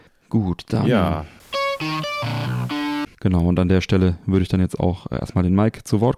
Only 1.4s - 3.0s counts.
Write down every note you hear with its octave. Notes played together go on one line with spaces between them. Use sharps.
C#5
D#3
D5
A#2 D3
B1
D3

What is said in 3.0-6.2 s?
Genau, und an der Stelle würde ich dann jetzt auch erstmal den Mike zu Wort